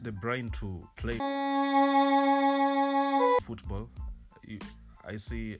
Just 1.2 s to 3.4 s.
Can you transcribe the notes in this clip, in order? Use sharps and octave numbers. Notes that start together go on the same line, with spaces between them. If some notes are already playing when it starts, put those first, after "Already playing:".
Already playing: C#4
B4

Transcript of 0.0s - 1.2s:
the brain to play